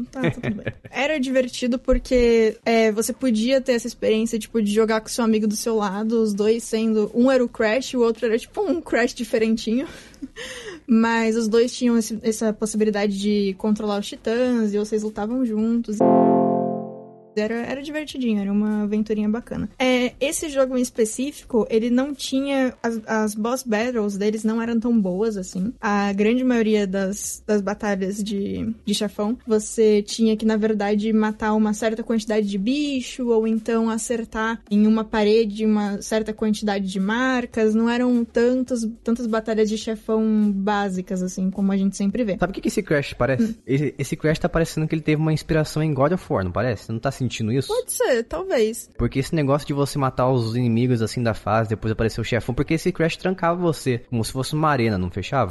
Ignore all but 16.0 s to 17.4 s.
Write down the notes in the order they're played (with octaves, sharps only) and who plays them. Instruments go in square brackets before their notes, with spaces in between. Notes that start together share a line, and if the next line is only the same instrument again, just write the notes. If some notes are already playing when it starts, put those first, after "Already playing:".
Already playing: [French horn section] C3 F3 A3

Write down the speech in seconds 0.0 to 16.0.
Tá, tá tudo bem. Era divertido porque é, você podia ter essa experiência, tipo, de jogar com seu amigo do seu lado, os dois sendo. Um era o Crash, o outro era, tipo, um Crash diferentinho. Mas os dois tinham esse- essa possibilidade de controlar os titãs e vocês lutavam juntos.